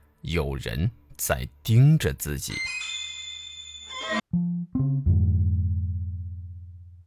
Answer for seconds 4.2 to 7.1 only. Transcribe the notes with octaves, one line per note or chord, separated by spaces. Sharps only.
F3
C#3 C4
F2 G#2 D3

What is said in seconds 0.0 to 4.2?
有人在盯着自己，